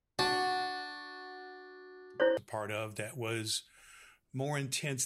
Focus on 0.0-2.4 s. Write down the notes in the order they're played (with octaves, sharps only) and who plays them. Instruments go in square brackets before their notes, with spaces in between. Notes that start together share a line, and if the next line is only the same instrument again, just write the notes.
[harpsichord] D4 [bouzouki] F#4
[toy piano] E4 C5 C#5